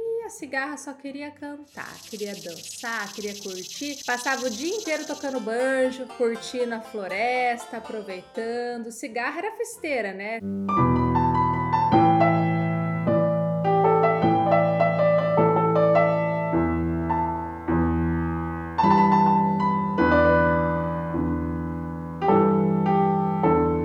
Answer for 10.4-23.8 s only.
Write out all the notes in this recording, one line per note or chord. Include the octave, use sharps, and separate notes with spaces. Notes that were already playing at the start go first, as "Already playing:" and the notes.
Already playing: G2
D6
E2 B2 B5
B5
A5
B5
B5
A5
A2 E3 G5
E5
A2 E3 D5
G4
A4
E5
A2 E3 G5
D5
E5
E5
D5
D5
A2 E3 A4
A4
D5
E5
E2 E3
A5
E2 E3
A5
G2 E3 B5
A5
B5
A5
A5
B5
E2 D3 B4
D5
B4
E2 D3
G4
G2 E3 A4
G4
E2 D3 A4